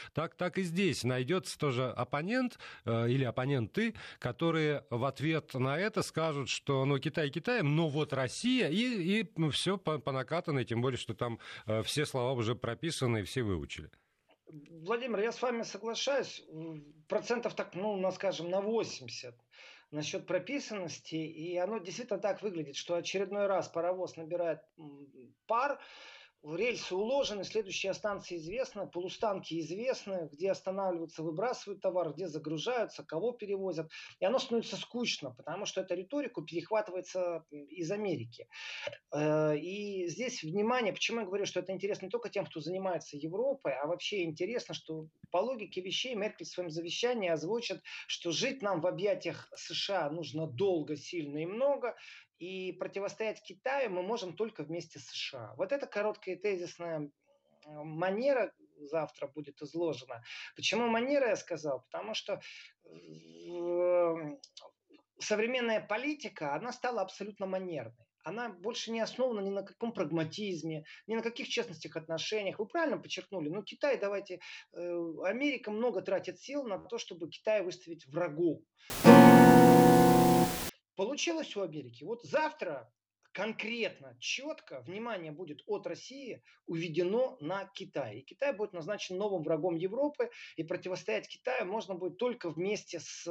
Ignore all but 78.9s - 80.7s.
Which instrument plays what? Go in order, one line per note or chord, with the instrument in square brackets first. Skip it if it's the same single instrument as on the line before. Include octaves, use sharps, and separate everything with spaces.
[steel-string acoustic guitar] C3 E3 F3 A#3 B3 C#4